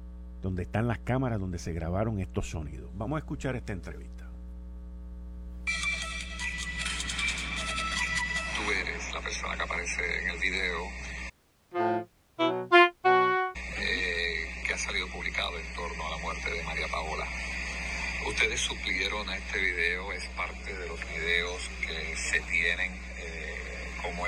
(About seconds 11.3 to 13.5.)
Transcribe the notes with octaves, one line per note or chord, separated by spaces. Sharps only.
A2 F3
B2 F#3 E4
F4
B2 F#3 F#4